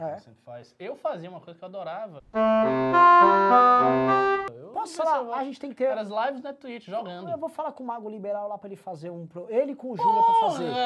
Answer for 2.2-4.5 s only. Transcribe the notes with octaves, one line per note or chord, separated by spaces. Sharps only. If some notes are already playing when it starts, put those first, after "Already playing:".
A3
C3
F4
G3
B3
C3
G4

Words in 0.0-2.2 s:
É. sempre faz. Eu fazia uma coisa que eu adorava.